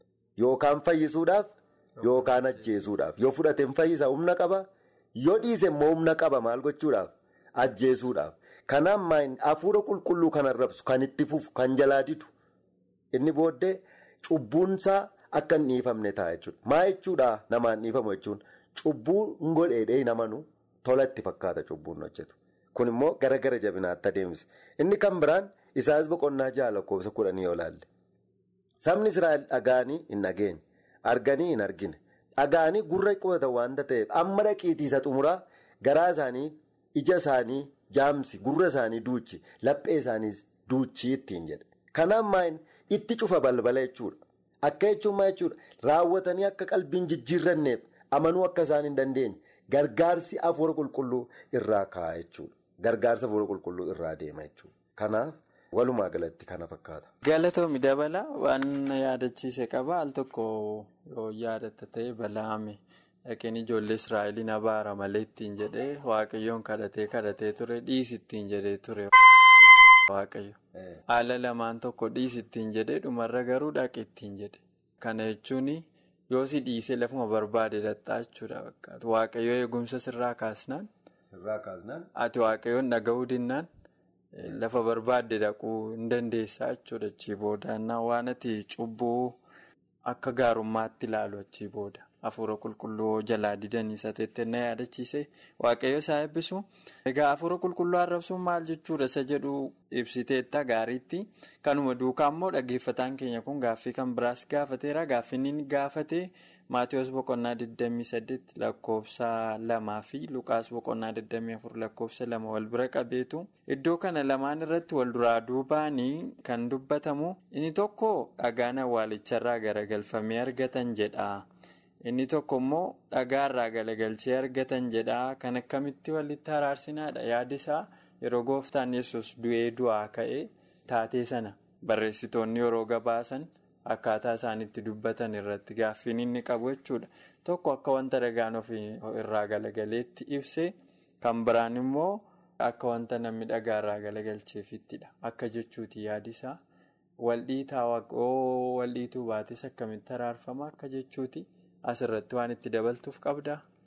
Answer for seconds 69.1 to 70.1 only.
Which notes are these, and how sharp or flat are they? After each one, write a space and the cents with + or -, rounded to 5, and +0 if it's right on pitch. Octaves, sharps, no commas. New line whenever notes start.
C6 -25